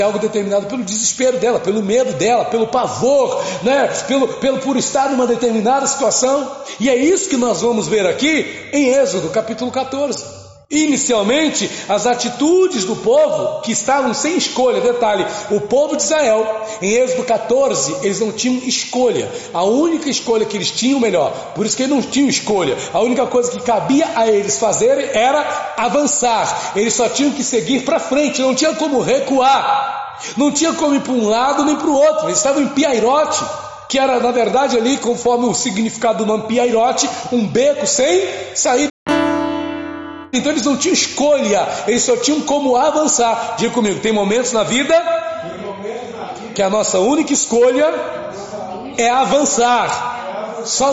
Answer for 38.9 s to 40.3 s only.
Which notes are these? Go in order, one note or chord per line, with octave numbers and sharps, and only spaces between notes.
F2 D4 E4